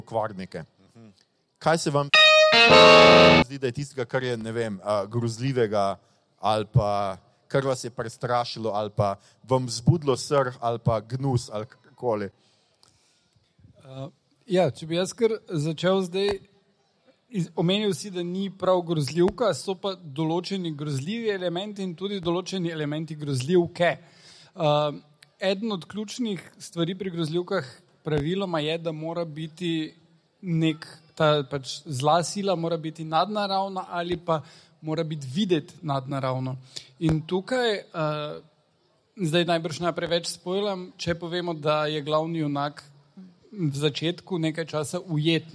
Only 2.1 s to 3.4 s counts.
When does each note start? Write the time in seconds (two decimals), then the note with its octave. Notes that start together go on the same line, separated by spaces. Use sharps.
2.15 D#5
2.53 A#3
2.70 E2 A4 C5 C#5 D#5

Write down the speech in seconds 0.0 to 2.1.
kvarnike. Kaj se vam